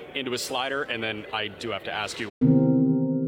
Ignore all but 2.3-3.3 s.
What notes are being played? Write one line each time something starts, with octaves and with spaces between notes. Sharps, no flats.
C3 D#3 E3 B3 C4 A#4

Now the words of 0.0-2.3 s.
into a slider? And then I do have to ask you.